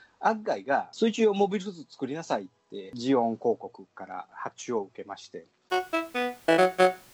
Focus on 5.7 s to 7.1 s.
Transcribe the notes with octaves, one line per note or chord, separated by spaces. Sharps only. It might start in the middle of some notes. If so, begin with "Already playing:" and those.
F#4
E4
B3
E3
F#3
F#3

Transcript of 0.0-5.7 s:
アッガイが水中用モビルスーツ作りなさいって、ジオン広告から発注を受けまして、